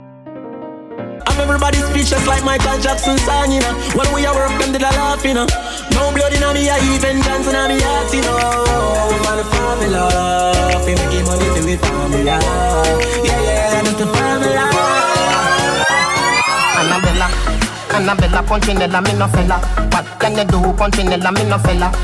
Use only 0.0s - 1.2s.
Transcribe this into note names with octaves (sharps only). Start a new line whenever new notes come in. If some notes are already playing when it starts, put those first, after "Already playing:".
Already playing: C3 G3
D#4
C4
A#3
C4
D#4
A#3
A#2 G3 C4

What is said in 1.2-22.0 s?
I'm everybody speechless like Michael Jackson song, you know. When we are work, them did a laugh, you know. No blood in me, I even dance in me heart, you know. For the formula, fi making money for the formula. Yeah, yeah, that's the formula. Annabella. Annabella Punchinella, me no fella. What can you do, Punchinella, me no fella?